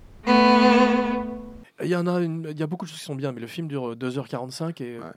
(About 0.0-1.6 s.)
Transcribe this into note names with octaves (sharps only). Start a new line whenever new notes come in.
A3 B3